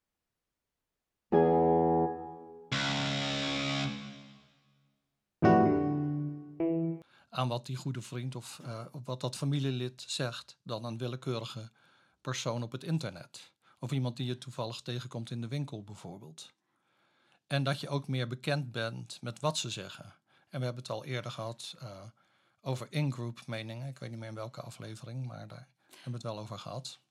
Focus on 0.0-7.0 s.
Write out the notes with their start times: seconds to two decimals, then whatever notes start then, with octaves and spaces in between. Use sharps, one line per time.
1.32 E2 G#4 G#5
2.72 C#2
5.42 F2 A2 E3 G3 F#4
5.66 D3
6.60 E3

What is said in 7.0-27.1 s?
aan wat die goede vriend of uh, op wat dat familielid zegt, dan een willekeurige persoon op het internet. Of iemand die je toevallig tegenkomt in de winkel bijvoorbeeld. En dat je ook meer bekend bent met wat ze zeggen. En we hebben het al eerder gehad uh, over in-group meningen. Ik weet niet meer in welke aflevering, maar daar hebben we het wel over gehad.